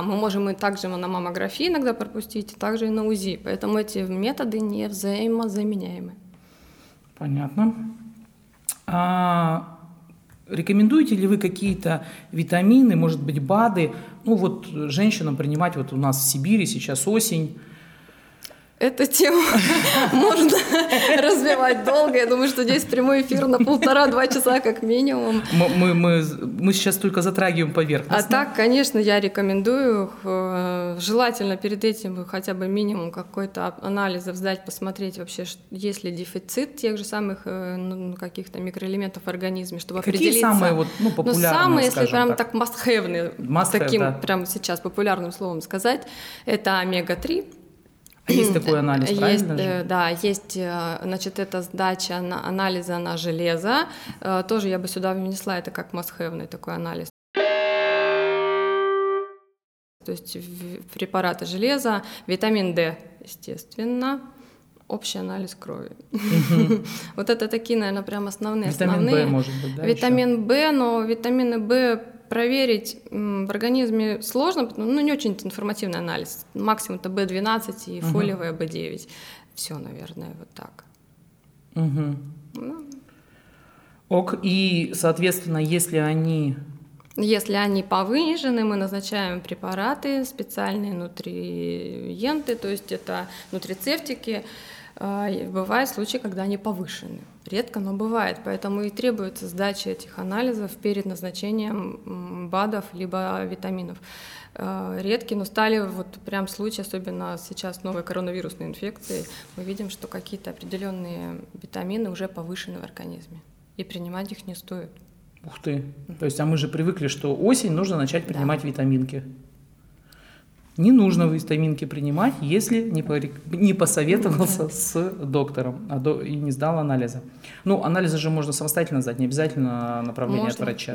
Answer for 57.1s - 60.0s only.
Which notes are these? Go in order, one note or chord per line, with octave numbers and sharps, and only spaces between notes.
G4 D#5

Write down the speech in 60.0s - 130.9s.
То есть препараты железа, витамин D, естественно, общий анализ крови. Вот это такие, наверное, прям основные. Витамин Б может быть, да? Витамин Б, но витамины Б проверить в организме сложно, ну не очень информативный анализ. Максимум это B12 и фолиевая B9. Все, наверное, вот так. Угу. Ок, и, соответственно, если они... Если они повынижены, мы назначаем препараты, специальные нутриенты, то есть это нутрицептики. А, бывают случаи, когда они повышены. Редко, но бывает. Поэтому и требуется сдача этих анализов перед назначением БАДов либо витаминов. Э, редкие, но стали вот прям случаи, особенно сейчас новой коронавирусной инфекции, мы видим, что какие-то определенные витамины уже повышены в организме, и принимать их не стоит. Ух ты! То есть, а мы же привыкли, что осень нужно начать принимать да. витаминки. Не нужно витаминки принимать, если не, по, не посоветовался с доктором а до, и не сдал анализы. Ну, анализы же можно самостоятельно сдать, не обязательно направление можно, от врача.